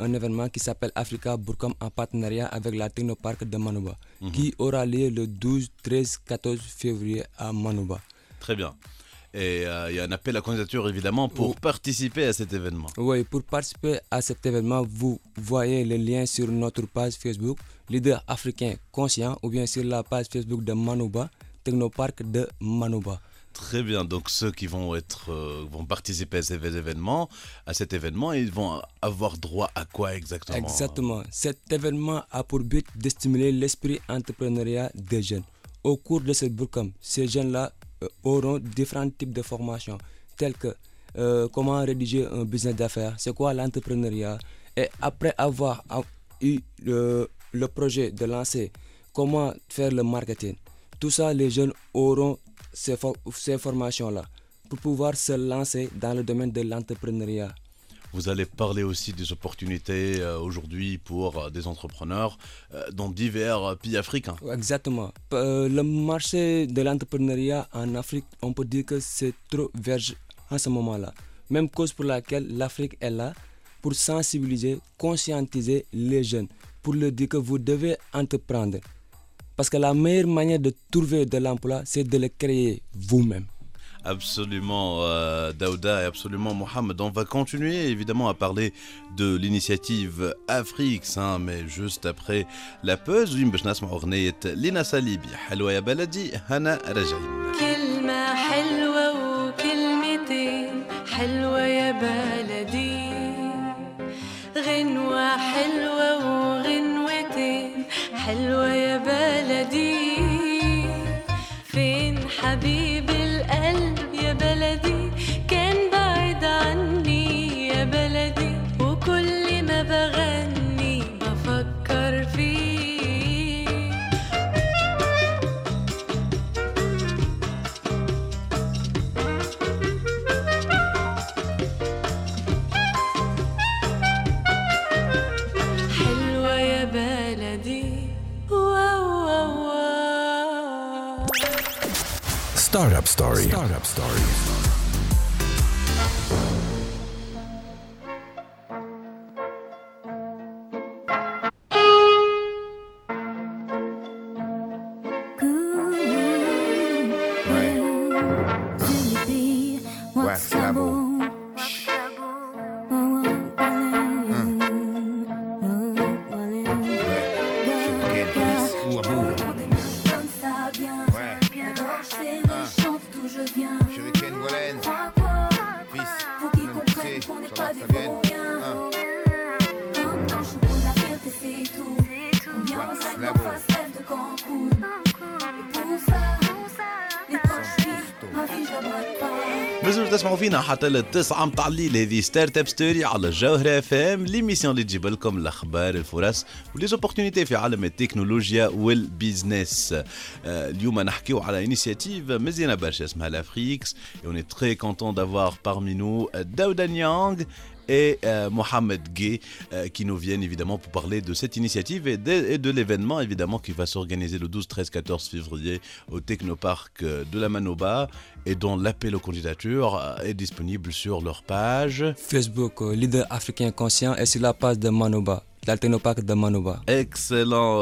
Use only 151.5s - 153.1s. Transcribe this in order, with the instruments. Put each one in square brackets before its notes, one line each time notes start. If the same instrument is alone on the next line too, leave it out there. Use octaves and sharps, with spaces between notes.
[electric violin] G#4